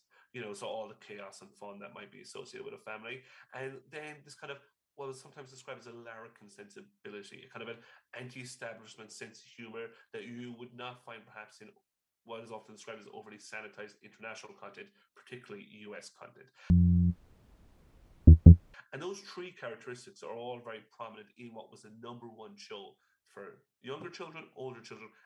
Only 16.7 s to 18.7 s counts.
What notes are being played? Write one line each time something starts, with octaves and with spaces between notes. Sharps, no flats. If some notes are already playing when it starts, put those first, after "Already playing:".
Already playing: F2
E2
F2